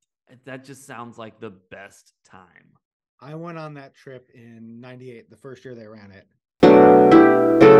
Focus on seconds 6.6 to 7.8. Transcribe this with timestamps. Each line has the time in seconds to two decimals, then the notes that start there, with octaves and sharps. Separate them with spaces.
6.63 B2 F#3 A3 D4 F#4
7.11 E4 G4
7.61 C#3 F#3 A3 F#4 A4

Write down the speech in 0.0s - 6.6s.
I, that just sounds like the best time. I went on that trip in '98, the first year they ran it,